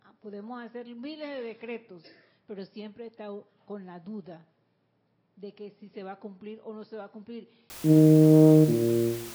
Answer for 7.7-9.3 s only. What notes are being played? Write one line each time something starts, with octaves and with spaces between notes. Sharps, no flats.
D#3
A#2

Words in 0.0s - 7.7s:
Ah, Podemos hacer miles de decretos, pero siempre está con la duda de que si se va a cumplir o no se va a cumplir.